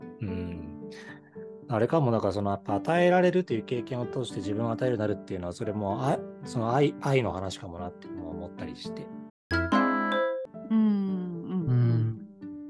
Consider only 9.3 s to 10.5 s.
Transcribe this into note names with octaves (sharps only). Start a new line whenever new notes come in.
F2 E4 F6 G#6
G#3 C4 D4 E4 F5 C6
C5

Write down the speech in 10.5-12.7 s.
うんうんううんん。